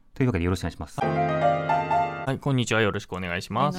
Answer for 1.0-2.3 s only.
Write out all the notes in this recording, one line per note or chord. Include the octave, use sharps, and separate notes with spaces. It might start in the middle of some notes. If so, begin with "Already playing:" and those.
F2 D#3 A3 C4 G5
F5
D#5
D5 F5
F5 A5
F5 A5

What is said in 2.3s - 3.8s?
はい、こんにちは。よろしくお願いします。